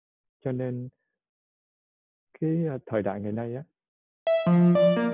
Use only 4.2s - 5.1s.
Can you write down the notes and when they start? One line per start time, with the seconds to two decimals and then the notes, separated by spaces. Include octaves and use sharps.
4.27 E5
4.46 F3
4.75 D5
4.96 A#3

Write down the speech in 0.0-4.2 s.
Cho nên cái à, thời đại ngày nay á